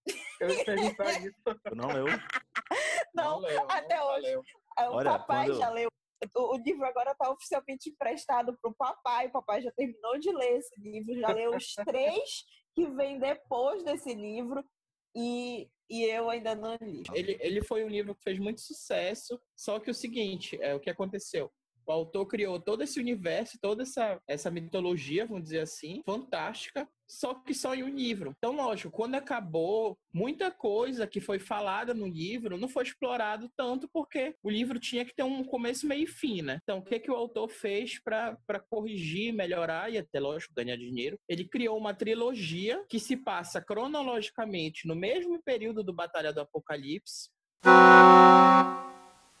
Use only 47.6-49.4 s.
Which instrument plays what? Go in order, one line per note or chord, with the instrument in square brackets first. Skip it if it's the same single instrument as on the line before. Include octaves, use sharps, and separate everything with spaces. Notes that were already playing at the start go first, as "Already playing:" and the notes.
[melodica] F#3 C4 F#4 B4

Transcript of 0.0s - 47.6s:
Eu perguntar isso. Eu não leu. Não, leu, até não hoje. leu. Ah, O Olha, papai quando- já leu. O o livro agora está oficialmente emprestado para o papai. O papai já terminou de ler esse livro, já leu os três que vêm depois desse livro. E, e eu ainda não li. Ele, ele foi um livro que fez muito sucesso, só que o seguinte, é o que aconteceu. O autor criou todo esse universo, toda essa, essa mitologia, vamos dizer assim, fantástica, só que só em um livro. Então, lógico, quando acabou, muita coisa que foi falada no livro não foi explorado tanto porque o livro tinha que ter um começo, meio e fim, né? Então, o que, que o autor fez para corrigir, melhorar e até, lógico, ganhar dinheiro? Ele criou uma trilogia que se passa cronologicamente no mesmo período do Batalha do Apocalipse,